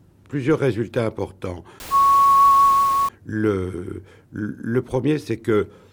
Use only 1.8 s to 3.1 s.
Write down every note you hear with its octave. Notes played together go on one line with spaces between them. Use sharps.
C#6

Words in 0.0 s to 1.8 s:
plusieurs résultats importants.